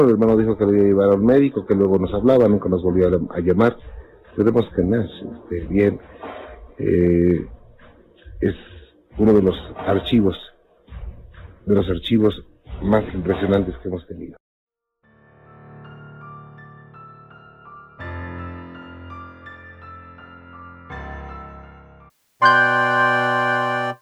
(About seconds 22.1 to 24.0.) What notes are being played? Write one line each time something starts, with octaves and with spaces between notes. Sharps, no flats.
B2 D5 G5 C6 F#6 G6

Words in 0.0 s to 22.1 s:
el hermano dijo que lo iba a llevar al médico, que luego nos hablaba, nunca nos volvió a, llamar. Esperemos que Nash esté bien. Eh, es uno de los archivos, de los archivos más impresionantes que hemos tenido.